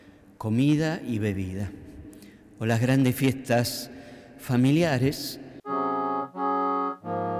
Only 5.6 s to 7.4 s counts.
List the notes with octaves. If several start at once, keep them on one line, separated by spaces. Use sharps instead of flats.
C3 F#3 C#4 G#4
F#3 C#4 G#4
G#2 F3 A#3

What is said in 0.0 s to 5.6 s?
comida y bebida. O las grandes fiestas familiares